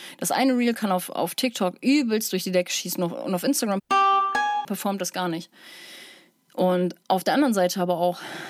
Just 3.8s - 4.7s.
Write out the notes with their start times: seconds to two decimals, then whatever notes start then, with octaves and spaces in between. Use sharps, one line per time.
3.91 G4
4.35 G#5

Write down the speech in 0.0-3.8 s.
Das eine Reel kann auf, auf TikTok übelst durch die Decke schießen und auf Instagram